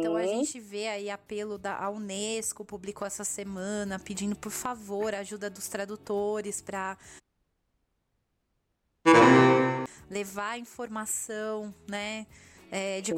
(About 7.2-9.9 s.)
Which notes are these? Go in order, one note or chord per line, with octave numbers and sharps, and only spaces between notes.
E3
A#2
C3